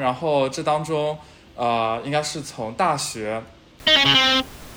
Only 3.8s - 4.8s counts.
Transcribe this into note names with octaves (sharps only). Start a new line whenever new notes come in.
D#4
C#4
C#3
C4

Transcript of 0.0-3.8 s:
然后这当中，呃，应该是从大学，